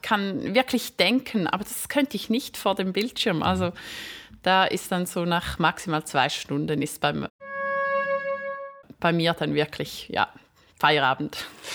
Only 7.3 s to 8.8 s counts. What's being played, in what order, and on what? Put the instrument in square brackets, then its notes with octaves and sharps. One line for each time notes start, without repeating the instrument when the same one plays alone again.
[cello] C#5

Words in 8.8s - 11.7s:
bei mir dann wirklich, ja, Feierabend.